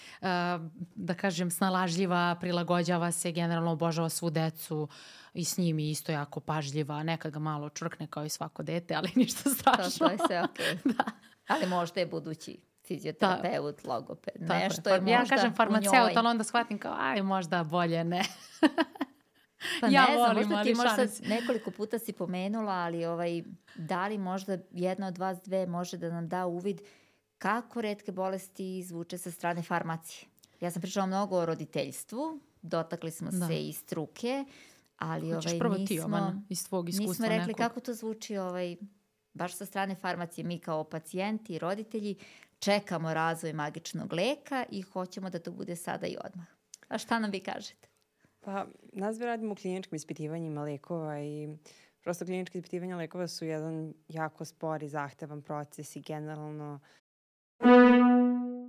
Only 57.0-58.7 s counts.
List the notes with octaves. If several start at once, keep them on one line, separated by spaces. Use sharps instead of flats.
B3